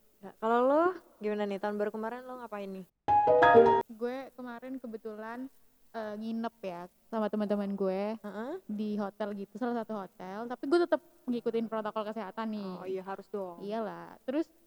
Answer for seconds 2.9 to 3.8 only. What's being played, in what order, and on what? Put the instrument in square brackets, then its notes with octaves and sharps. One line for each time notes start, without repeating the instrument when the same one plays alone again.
[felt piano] G#5
B4 D#5
F5 A#5 D#6 G#6
A#3 G4 A#4
A#5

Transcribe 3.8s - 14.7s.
Gue kemarin kebetulan eh, nginep ya sama teman-teman gue Heeh. di hotel gitu salah satu hotel. Tapi gue tetap ngikutin protokol kesehatan nih. Oh iya harus dong. Iyalah. Terus